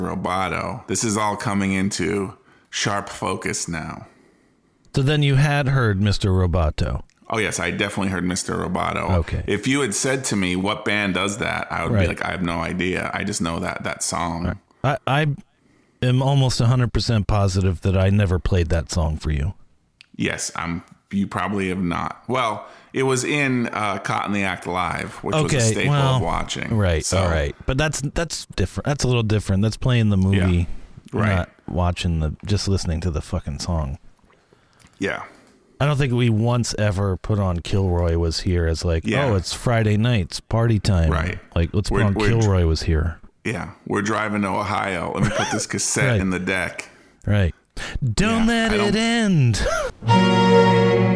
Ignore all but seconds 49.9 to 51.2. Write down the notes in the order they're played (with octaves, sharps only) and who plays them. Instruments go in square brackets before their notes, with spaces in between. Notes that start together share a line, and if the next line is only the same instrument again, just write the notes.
[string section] A#2 F#3 A#4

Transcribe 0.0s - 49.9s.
Roboto. This is all coming into sharp focus now. So then you had heard Mr. Roboto. Oh yes, I definitely heard Mr. Roboto. Okay. If you had said to me what band does that, I would Right. be like, I have no idea. I just know that that song. I, I am almost 100% positive that I never played that song for you. Yes, I'm. You probably have not. Well, it was in uh, Caught in the Act Live, which was a staple well, of watching. Right. So, all right. But that's that's different. That's a little different. That's playing the movie, Yeah, right. not watching the just listening to the fucking song. Yeah. I don't think we once ever put on Kilroy was here as like, oh, Yeah. oh, it's Friday nights, party time. Right. Like, let's put We're- on Kilroy was here. Yeah. We're driving to Ohio. Let me put this cassette Right. in the deck. Right. Don't Yeah, let I it don't- end.